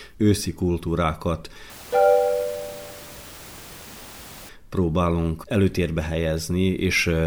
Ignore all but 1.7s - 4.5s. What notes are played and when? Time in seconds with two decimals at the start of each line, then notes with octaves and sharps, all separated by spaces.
1.92 B4 D5 G5 F6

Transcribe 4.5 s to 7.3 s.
próbálunk előtérbe helyezni, és